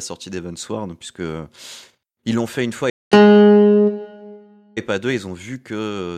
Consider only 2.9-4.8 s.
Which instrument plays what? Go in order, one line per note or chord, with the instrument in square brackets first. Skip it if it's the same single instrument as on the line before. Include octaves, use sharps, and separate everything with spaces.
[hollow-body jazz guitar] G#3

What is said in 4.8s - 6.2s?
et pas deux. Ils ont vu que